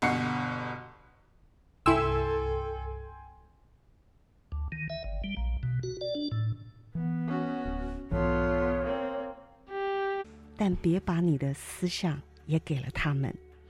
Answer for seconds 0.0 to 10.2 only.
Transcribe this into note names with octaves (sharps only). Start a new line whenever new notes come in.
G1 B2 F#4 C7 C#7
C2 G2 E4 A4 G5 G#5 C6 E6
D2
D#3
E5
G1
G3
A#1
B2
F#4
D5
D4
A2
E3 B3
C#4 F#4
D1
B1 G#2 E3 B3 F4 A4 C#5 C6
A#3 C4
G4